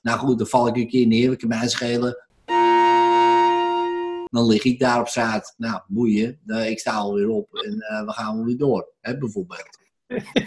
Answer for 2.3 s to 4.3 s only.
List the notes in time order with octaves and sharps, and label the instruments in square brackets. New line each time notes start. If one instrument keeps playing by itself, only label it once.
[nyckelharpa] F4 A#5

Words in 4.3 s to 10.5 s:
Dan lig ik daar op zaad. Nou, boeien, uh, ik sta alweer op en uh, we gaan weer door, hè, bijvoorbeeld.